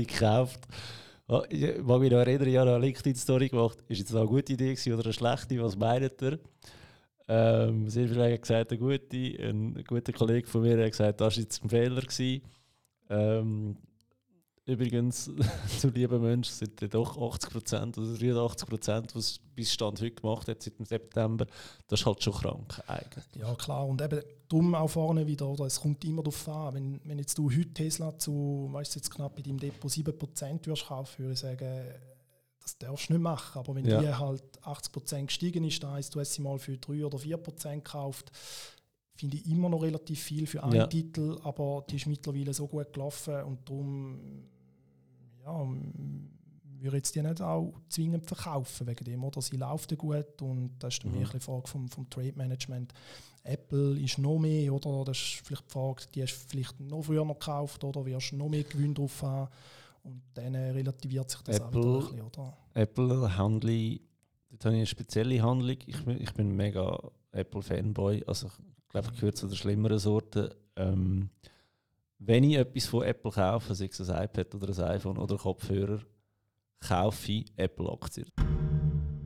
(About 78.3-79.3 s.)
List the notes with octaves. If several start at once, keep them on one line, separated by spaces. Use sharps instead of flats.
D2 D#3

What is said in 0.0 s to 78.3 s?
ich gekauft. Ich mag mich noch erinnern, ich habe eine LinkedIn-Story gemacht. Ist jetzt eine gute Idee oder eine schlechte? Was meint ihr? Ähm, sehr viele haben gesagt, eine gute. Ein guter Kollege von mir hat gesagt, das war jetzt ein Fehler. Ähm, übrigens, zu lieben Menschen sind ja doch 80% oder 83%, was bis Stand heute gemacht hat, seit dem September. Das ist halt schon krank eigentlich. Ja klar, und eben darum auch vorne wieder, oder? es kommt immer darauf an, wenn, wenn jetzt du heute Tesla zu, weißt jetzt knapp in deinem Depot 7% würdest kaufen, würde ich sagen, das darfst du nicht machen. Aber wenn ja. die halt 80% gestiegen ist, dann heißt, du hast sie mal für 3 oder 4% gekauft, finde ich immer noch relativ viel für einen ja. Titel, aber die ist mittlerweile so gut gelaufen und darum ja, würde jetzt die nicht auch zwingend verkaufen wegen dem, oder? Sie laufen gut und das ist dann mhm. eine Frage vom, vom Trade Management. Apple ist noch mehr, oder? Das ist vielleicht die Frage, die hast du vielleicht noch früher noch gekauft, oder? Wirst du noch mehr Gewinn drauf haben? Und dann relativiert sich das Apple, auch ein bisschen, oder? Apple handle, dort habe ich eine spezielle Handlung. Ich bin, ich bin mega Apple-Fanboy, also ich glaube, ich gehöre zu der schlimmeren Sorte. Ähm, wenn ich etwas von Apple kaufe, sei es ein iPad oder ein iPhone oder Kopfhörer, kaufe ich Apple-Aktien